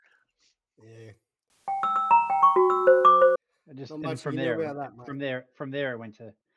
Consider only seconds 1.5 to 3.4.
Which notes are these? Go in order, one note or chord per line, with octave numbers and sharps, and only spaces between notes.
G5
E6
E6
A#5
G5
C#6
F#4
E6
C5
D6
C5